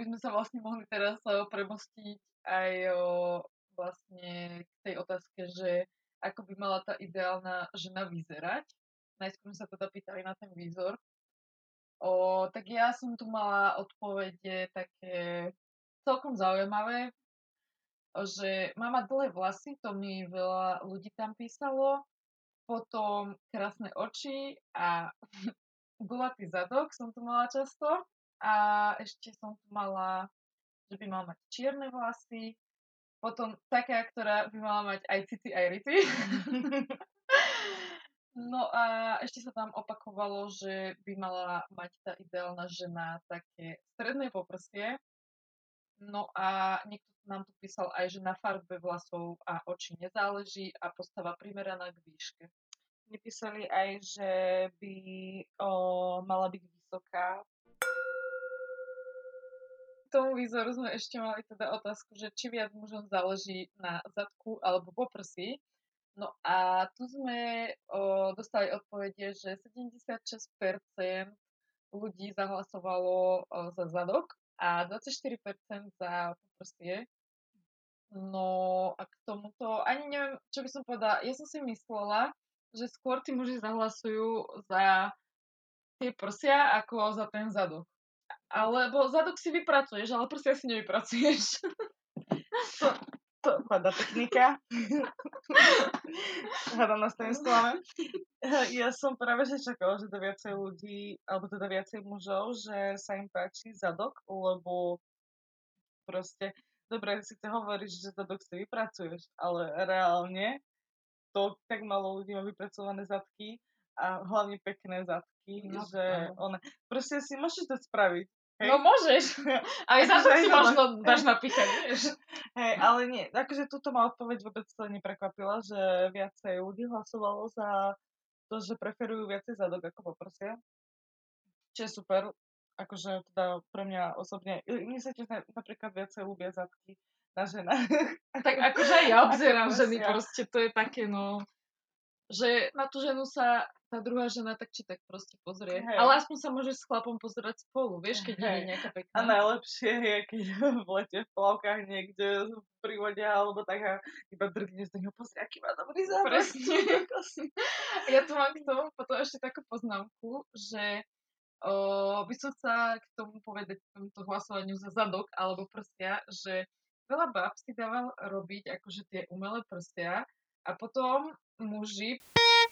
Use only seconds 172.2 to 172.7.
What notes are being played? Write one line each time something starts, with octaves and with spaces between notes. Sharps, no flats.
A#4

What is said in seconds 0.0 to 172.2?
by sme sa vlastne mohli teraz eh, premostiť aj o, vlastne k tej otázke, že ako by mala tá ideálna žena vyzerať. Najskôr sa teda pýtali na ten výzor. O, tak ja som tu mala odpovede také celkom zaujímavé že má mať dlhé vlasy, to mi veľa ľudí tam písalo, potom krásne oči a gulatý zadok som tu mala často a ešte som tu mala, že by mala mať čierne vlasy, potom taká, ktorá by mala mať aj cici, aj rity. no a ešte sa tam opakovalo, že by mala mať tá ideálna žena také stredné poprsie, No a niekto nám tu písal aj, že na farbe vlasov a očí nezáleží a postava primeraná k výške. Nepísali aj, že by o, mala byť vysoká. K tomu výzoru sme ešte mali teda otázku, že či viac mužom záleží na zadku alebo poprsí. No a tu sme o, dostali odpovede, že 76% ľudí zahlasovalo o, za zadok a 24% za poprstie. No a k tomuto, ani neviem, čo by som povedala. Ja som si myslela, že skôr tí muži zahlasujú za tie prsia ako za ten zadok. Alebo zadok si vypracuješ, ale prsia si nevypracuješ. To, to padá technika. Hádam na stane sklame. Ja som práve že čakala, že to viacej ľudí, alebo teda viacej mužov, že sa im páči zadok, lebo proste dobre, si to hovoríš, že zadok si vypracuješ, ale reálne to tak malo ľudí má vypracované zadky a hlavne pekné zadky, no, že one, proste si môžeš to spraviť. Hej. No môžeš. Aj za to si možno dáš napíchať, vieš. Hej, ale nie. Akože túto ma odpoveď vôbec sa neprekvapila, že viacej ľudí hlasovalo za to, že preferujú viacej zadok ako poprsia. Čo je super, akože teda pre mňa osobne, mne sa tiež napríklad viacej ľúbia zadky na ženách. Tak akože aj ja obzerám ženy, proste to je také, no, že na tú ženu sa tá druhá žena tak či tak proste pozrie. Hej. Ale aspoň sa môžeš s chlapom pozerať spolu, vieš, keď Hej. je nejaká pekná. A najlepšie je, keď v lete v plavkách niekde v prírode alebo tak a iba drgneš do neho, pozri, aký má dobrý záber. Presne. ja tu mám k tomu potom ešte takú poznámku, že o, by som sa k tomu povedať, k tomuto hlasovaniu za zadok alebo prsia, že veľa bab si dával robiť akože tie umelé prsia a potom muži